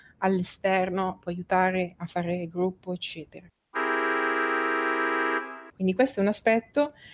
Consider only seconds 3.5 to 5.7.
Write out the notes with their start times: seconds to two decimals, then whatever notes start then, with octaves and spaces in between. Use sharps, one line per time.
3.74 C4 E4 G4 G#4 A#4